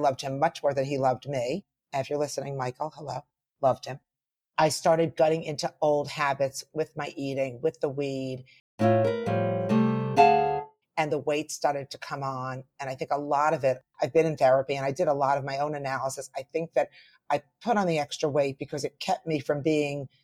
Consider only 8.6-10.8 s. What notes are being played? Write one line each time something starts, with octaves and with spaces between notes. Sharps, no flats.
A2 E4 F4
A#4 B4
A2 F3 G3
C3 G3 A3
D2 G#4 F5 F#5 A5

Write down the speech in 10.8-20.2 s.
and the weight started to come on. And I think a lot of it, I've been in therapy and I did a lot of my own analysis. I think that I put on the extra weight because it kept me from being